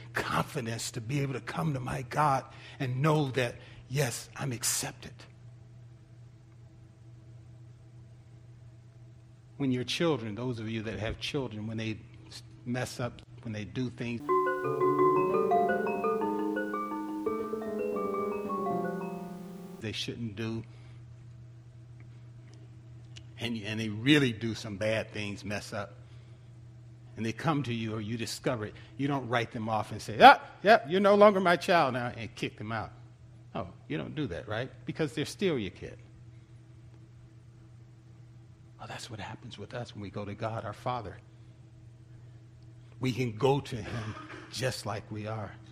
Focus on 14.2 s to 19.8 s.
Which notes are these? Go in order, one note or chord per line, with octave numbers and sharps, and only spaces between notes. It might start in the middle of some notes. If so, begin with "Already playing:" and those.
Already playing: D3
F#4
C5
C#3 A4
D3 F#4
D#3 F#4
F#3 A#5
G#3
G3
A4
G#3
A3 F5
G#3 C5
G3 A#5
G#3
A4
G#3 D#4
D#4
C5
G#4
D#4
D#4
A3 G#4
A3
G#4
A3
G#3 E5
G#3 B4
G3
G#4
G3
G#3 G#4
G#3 A#5
G3 G4
F#3
F3 F5
C5
A#5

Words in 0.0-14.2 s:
confidence to be able to come to my God and know that, yes, I'm accepted. When your children, those of you that have children, when they mess up, when they do things